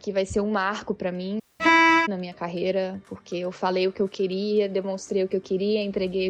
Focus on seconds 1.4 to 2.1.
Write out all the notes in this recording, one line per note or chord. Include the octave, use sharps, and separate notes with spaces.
E4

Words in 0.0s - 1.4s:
que vai ser um marco para mim